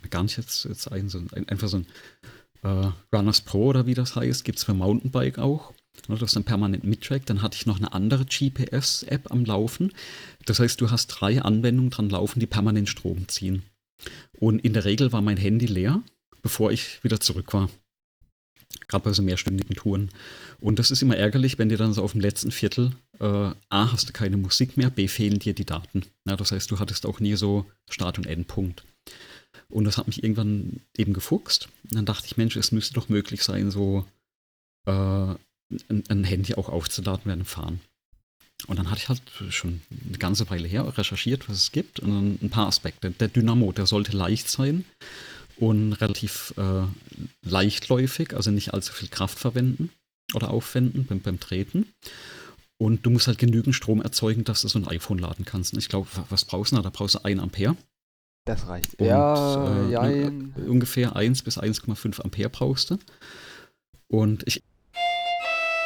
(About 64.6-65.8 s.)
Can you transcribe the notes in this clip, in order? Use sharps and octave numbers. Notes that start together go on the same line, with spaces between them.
F5
E5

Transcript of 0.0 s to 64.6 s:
mir gar nicht jetzt, jetzt ein, so ein, einfach so ein äh, Runners Pro oder wie das heißt, gibt es für Mountainbike auch. Das ist dann permanent mittrack. Dann hatte ich noch eine andere GPS-App am Laufen. Das heißt, du hast drei Anwendungen dran laufen, die permanent Strom ziehen. Und in der Regel war mein Handy leer, bevor ich wieder zurück war. Gerade bei so mehrstündigen Touren. Und das ist immer ärgerlich, wenn dir dann so auf dem letzten Viertel äh, A hast du keine Musik mehr, B fehlen dir die Daten. Ja, das heißt, du hattest auch nie so Start- und Endpunkt. Und das hat mich irgendwann eben gefuchst. Und dann dachte ich, Mensch, es müsste doch möglich sein, so äh, ein, ein, Handy auch aufzuladen während dem Fahren. Und dann hatte ich halt schon eine ganze Weile her recherchiert, was es gibt. Und dann ein paar Aspekte. Der Dynamo, der sollte leicht sein und relativ äh, leichtläufig, also nicht allzu viel Kraft verwenden oder aufwenden beim, beim Treten. Und du musst halt genügend Strom erzeugen, dass du so ein iPhone laden kannst. Ich glaube, was brauchst du da? Da brauchst du 1 Ampere. Das reicht. Und, ja, äh, ja ungefähr 1 bis 1,5 Ampere brauchst du. Und ich,